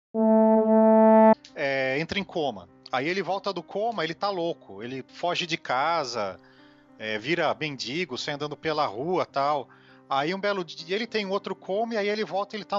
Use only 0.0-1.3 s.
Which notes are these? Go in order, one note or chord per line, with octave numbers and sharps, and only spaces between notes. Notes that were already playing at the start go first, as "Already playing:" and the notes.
A3
A3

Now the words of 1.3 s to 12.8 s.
é, entra em coma. Aí ele volta do coma, ele tá louco, ele foge de casa, é, vira mendigo, sai andando pela rua tal. Aí um belo dia ele tem outro coma e aí ele volta e ele tá